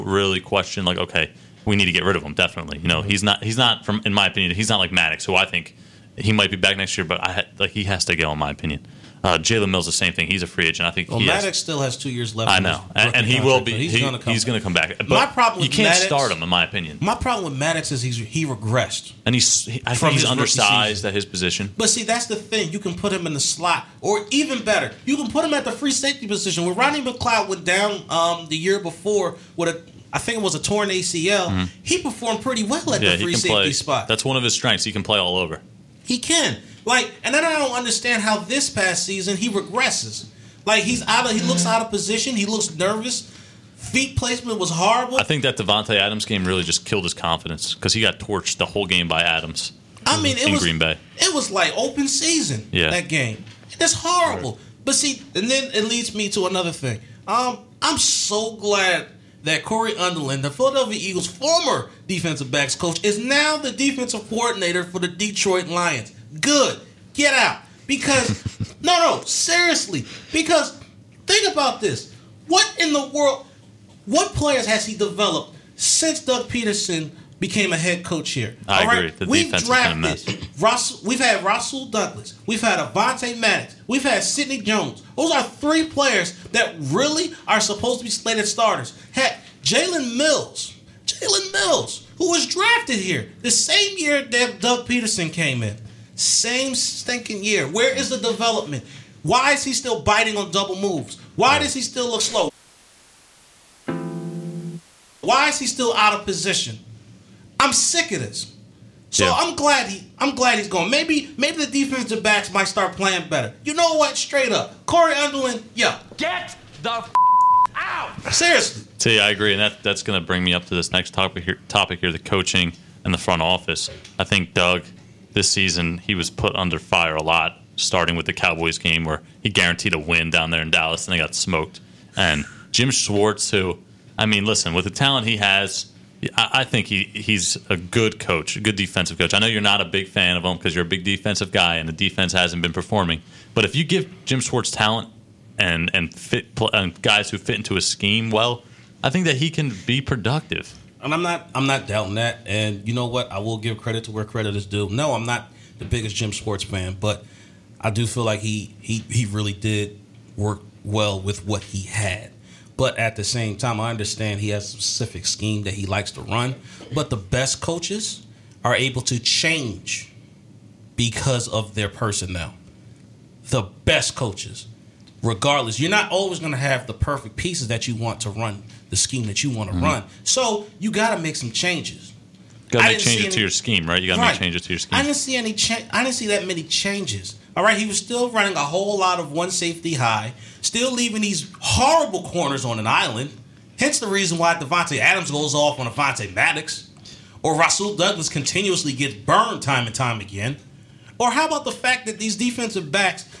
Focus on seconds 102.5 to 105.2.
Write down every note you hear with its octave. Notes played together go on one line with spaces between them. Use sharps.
E3 F3 A3 C4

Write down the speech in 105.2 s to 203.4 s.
Why is he still out of position? I'm sick of this. So Yeah. I'm glad he I'm glad he's going. Maybe maybe the defensive backs might start playing better. You know what? Straight up. Corey Undlin, yeah. Get the f- out! Seriously. See, I agree, and that that's going to bring me up to this next topic here. Topic here: the coaching and the front office. I think Doug, this season, he was put under fire a lot, starting with the Cowboys game where he guaranteed a win down there in Dallas, and they got smoked. And Jim Schwartz, who, I mean, listen, with the talent he has, I, think he he's a good coach, a good defensive coach. I know you're not a big fan of him because you're a big defensive guy, and the defense hasn't been performing. But if you give Jim Schwartz talent and and fit and guys who fit into a scheme well, I think that he can be productive. And I'm not I'm not doubting that. And you know what? I will give credit to where credit is due. No, I'm not the biggest Jim Sports fan, but I do feel like he he he really did work well with what he had. But at the same time, I understand he has a specific scheme that he likes to run. But the best coaches are able to change because of their personnel. The best coaches regardless, you're not always going to have the perfect pieces that you want to run the scheme that you want to mm-hmm. run. So you got to make some changes. Got to make changes to your scheme, right? You got to Right. make changes to your scheme. I didn't see any. Cha- I didn't see that many changes. All right, he was still running a whole lot of one safety high, still leaving these horrible corners on an island. Hence the reason why Davante Adams goes off on Avonte Maddox, or Rasul Douglas continuously gets burned time and time again. Or how about the fact that these defensive backs,